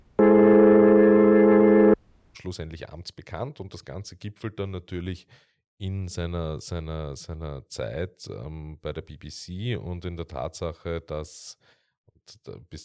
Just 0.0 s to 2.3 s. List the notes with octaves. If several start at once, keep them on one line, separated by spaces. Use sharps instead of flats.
G#3 E4 G#4 A4 C5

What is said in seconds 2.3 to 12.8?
schlussendlich amtsbekannt und das Ganze gipfelt dann natürlich in seiner, seiner, seiner Zeit ähm, bei der BBC und in der Tatsache, dass bis